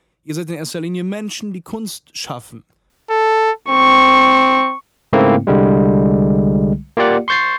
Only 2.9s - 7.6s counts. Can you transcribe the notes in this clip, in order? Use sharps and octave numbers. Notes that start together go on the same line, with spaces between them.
A4
C4 C#6
G#2 C#3 A3 A#3 C4 E4
C2 D3 G3 G#3
A#3 F4 G4 D5 F#5
C6 C#6 G6 A6 C7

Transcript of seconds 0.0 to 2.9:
Ihr seid in erster Linie Menschen, die Kunst schaffen.